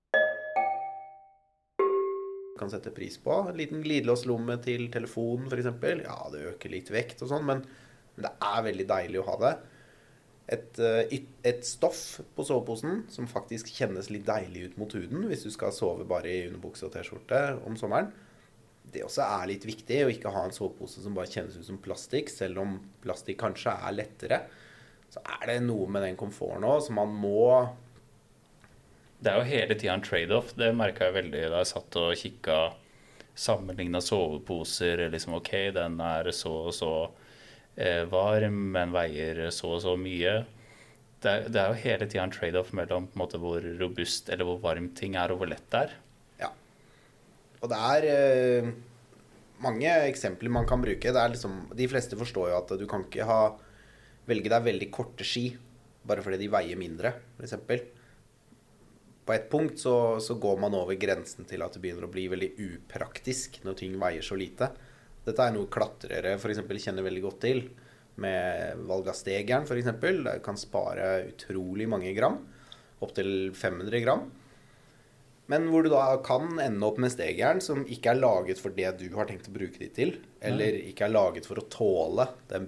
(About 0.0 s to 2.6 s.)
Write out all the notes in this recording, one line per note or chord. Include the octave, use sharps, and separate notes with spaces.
D#5
G5
G4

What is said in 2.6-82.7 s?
kan sette pris på. En liten glidelåslomme til telefonen f.eks. Ja, det øker litt vekt og sånn, men, men det er veldig deilig å ha det. Et, eh, et stoff på soveposen som faktisk kjennes litt deilig ut mot huden hvis du skal sove bare i underbukse og T-skjorte om sommeren. Det også er litt viktig å ikke ha en sovepose som bare kjennes ut som plastikk, selv om plastikk kanskje er lettere. Så er det noe med den komforten òg som man må Det er jo hele tida en trade-off. Det merka jeg veldig da jeg satt og kikka sammenligna soveposer. Liksom, ok, den er så og så eh, varm, men veier så og så mye. Det er, det er jo hele tida en trade-off mellom på en måte, hvor robust eller hvor varm ting er, og hvor lett det er. Ja. Og det er eh, mange eksempler man kan bruke. Det er liksom, de fleste forstår jo at du kan ikke ha, velge deg veldig korte ski bare fordi de veier mindre, f.eks. På et punkt så, så går man over grensen til at det begynner å bli veldig upraktisk når ting veier så lite. Dette er noe klatrere f.eks. kjenner veldig godt til. Med valg av stegeren f.eks. Kan spare utrolig mange gram. Opptil 500 gram. Men hvor du da kan ende opp med stegjern som ikke er laget for det du har tenkt å bruke de til, eller ikke er laget for å tåle den